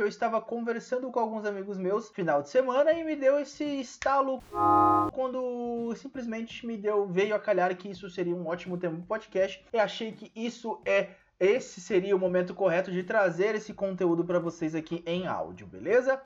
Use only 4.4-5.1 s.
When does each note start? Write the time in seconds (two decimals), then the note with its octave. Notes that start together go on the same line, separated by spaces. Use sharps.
4.52 G#2 F4 G#4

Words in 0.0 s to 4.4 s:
Eu estava conversando com alguns amigos meus final de semana e me deu esse estalo